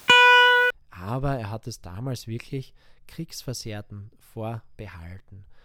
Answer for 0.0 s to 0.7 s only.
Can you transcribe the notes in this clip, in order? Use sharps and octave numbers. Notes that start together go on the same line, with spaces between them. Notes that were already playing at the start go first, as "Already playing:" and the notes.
B4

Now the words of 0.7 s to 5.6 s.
Aber er hat es damals wirklich Kriegsversehrten vorbehalten.